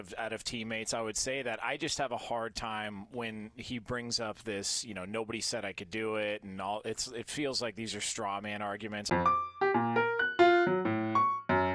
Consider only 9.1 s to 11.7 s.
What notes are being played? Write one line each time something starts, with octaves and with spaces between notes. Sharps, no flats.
F2
D6
G4
A#2
A#4
F#6
F4
F#3
A2
C#6
F#2